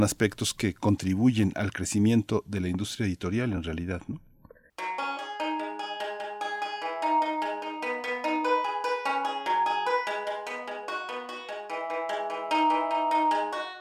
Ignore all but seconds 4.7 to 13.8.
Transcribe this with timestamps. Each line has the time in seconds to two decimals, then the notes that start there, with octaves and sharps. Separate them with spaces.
4.78 F#3
4.98 C#4
5.19 G#4
5.40 D#4
5.59 G#3
5.79 G#4
6.00 G#3
6.20 G#3
6.41 G#4
6.62 G#4
6.82 E3
7.02 D#4
7.22 D#4
7.42 G#3
7.62 D#4
7.82 B3
8.04 B3
8.24 D#4
8.44 B4
8.64 G#4
8.84 B4
9.05 C#4
9.25 G#4
9.46 F#3
9.66 G#4
9.86 B4
10.07 G#3
10.27 G#3
10.47 B3
10.67 G#3
10.88 F#4
11.09 B3
11.29 F#4
11.49 G#3
11.70 E3
11.90 E3
12.09 G#3
12.30 E3
12.51 D#4
12.70 E3
12.91 D#4
13.11 D#4
13.31 G#3
13.53 F#4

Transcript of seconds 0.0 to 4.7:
aspectos que contribuyen al crecimiento de la industria editorial en realidad, ¿no?